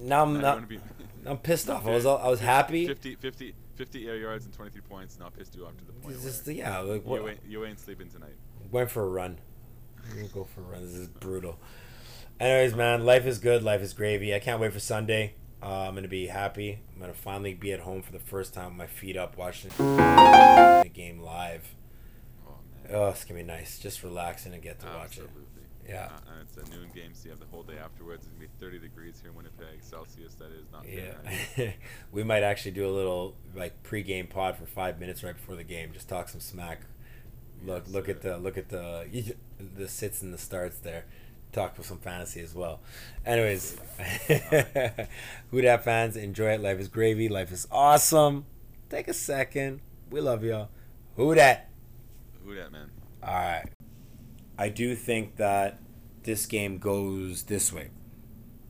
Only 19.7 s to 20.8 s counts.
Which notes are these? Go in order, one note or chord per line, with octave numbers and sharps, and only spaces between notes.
C#3
E2
C4 A#5
G#5
G5
C4 G#5
F4 F5